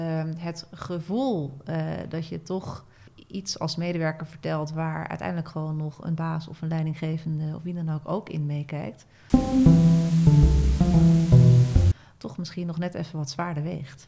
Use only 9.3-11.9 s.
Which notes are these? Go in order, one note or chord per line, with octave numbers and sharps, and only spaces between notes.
C4
E3
D3
C2
F3
E3
B2
F2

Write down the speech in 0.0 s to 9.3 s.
het gevoel dat je toch iets als medewerker vertelt waar uiteindelijk gewoon nog een baas of een leidinggevende of wie dan ook ook in meekijkt,